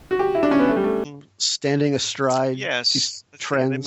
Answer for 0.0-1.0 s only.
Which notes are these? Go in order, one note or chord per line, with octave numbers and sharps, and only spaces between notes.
F#4
G4
E4
D4
C#4
B3
A3
G3
A3